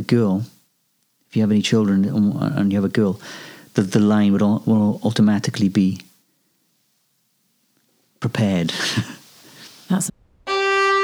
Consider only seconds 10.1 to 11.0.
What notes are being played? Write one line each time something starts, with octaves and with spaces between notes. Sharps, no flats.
G4